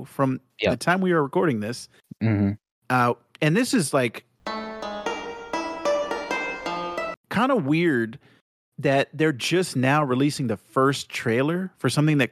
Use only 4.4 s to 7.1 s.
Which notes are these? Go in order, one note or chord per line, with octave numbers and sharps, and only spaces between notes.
A3
G#3
A#4
E4
D5
A#4
C5
F3
E5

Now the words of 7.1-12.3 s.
kind of weird that they're just now releasing the first trailer for something that